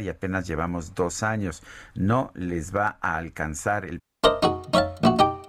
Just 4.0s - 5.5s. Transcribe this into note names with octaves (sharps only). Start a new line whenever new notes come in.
D4 E4 A#4 C5 D#5
D#4 F#4 G#4
D#4 C#5 E5 F5 A5
A#1 E4 F#4
D#4 G4 G5